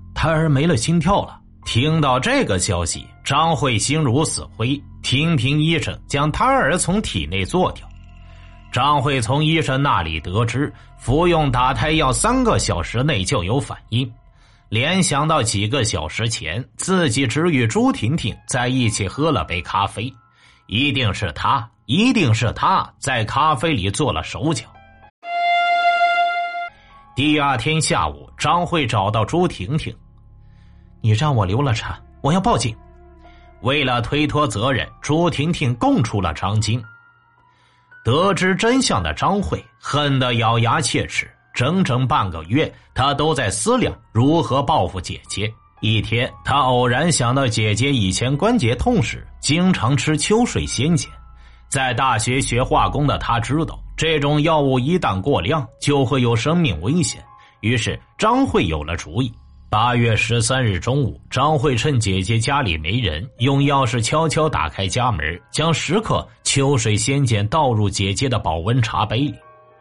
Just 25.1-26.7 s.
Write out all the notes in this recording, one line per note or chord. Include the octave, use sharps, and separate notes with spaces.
F5